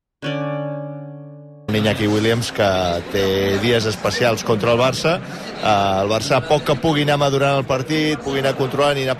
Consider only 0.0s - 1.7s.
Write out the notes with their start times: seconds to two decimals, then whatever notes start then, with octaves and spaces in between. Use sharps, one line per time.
0.22 D3 C#4 D5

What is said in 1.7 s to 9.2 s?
un Iñaki Williams que té dies especials contra el Barça. Eh, el Barça, poc que pugui anar madurant el partit, pugui anar controlant i anar